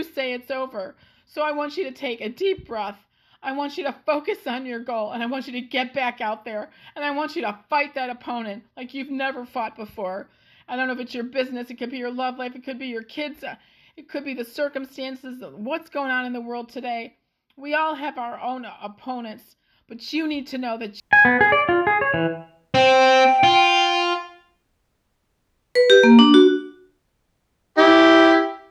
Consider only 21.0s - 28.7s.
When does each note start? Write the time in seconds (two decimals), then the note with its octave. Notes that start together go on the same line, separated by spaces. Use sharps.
21.13 G#5
21.25 B3
21.41 G#4
21.52 D5
21.69 F4
21.87 G#4
22.01 C#5
22.14 E3
22.74 C4 G5
23.43 F4
25.75 B4
25.90 G4
26.03 A#3
26.19 D4
26.34 F#4
27.78 E4 G4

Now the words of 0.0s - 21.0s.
say it's over. So I want you to take a deep breath I want you to focus on your goal and I want you to get back out there and I want you to fight that opponent like you've never fought before. I don't know if it's your business, it could be your love life, it could be your kids, uh, it could be the circumstances, what's going on in the world today. We all have our own opponents, but you need to know that